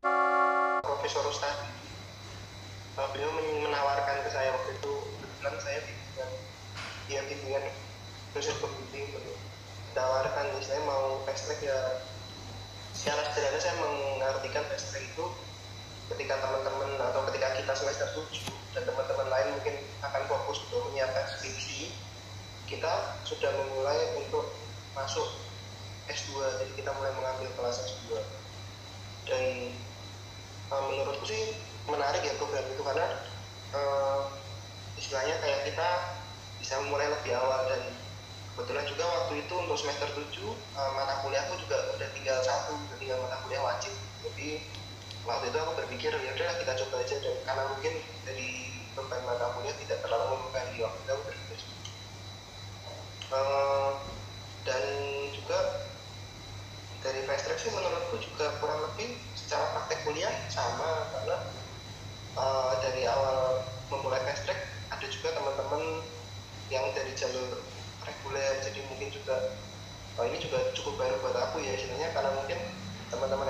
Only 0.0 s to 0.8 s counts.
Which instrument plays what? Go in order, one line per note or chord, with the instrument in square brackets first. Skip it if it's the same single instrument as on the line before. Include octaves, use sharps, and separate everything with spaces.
[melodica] C#4 F#4 D5 F5